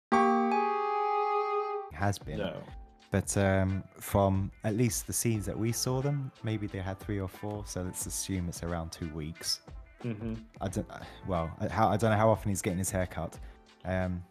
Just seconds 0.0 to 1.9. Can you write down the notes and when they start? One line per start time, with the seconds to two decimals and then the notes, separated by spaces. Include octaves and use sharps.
0.12 A#3 G4 C#6
0.52 G#4 G#5